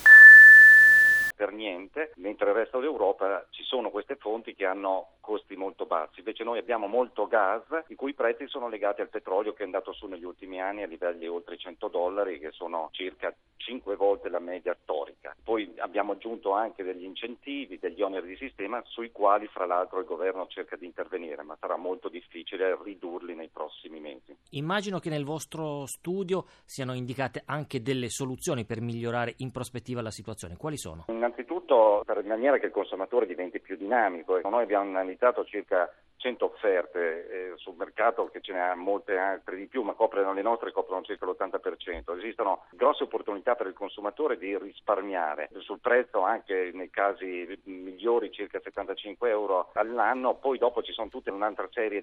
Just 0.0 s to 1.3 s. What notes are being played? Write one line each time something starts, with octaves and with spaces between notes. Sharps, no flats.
A6